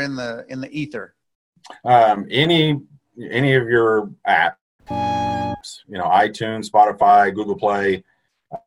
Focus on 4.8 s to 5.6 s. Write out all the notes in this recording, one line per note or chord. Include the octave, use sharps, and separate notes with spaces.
F#2 A#2 D4 G#5